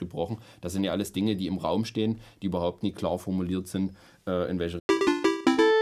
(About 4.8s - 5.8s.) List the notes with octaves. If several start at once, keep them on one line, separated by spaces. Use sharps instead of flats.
E4 G4
G4
D4 F4
E4 G4
C4 E4
E4 A4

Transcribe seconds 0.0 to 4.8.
gebrochen. Das sind ja alles Dinge, die im Raum stehen, die überhaupt nicht klar formuliert sind, äh, in welche